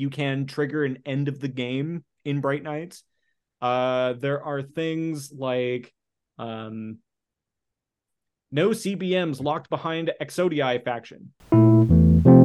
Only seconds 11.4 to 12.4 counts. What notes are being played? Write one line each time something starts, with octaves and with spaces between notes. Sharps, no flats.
A#2 A3 E4
E2 E3 A3
C3 F3 A3 C4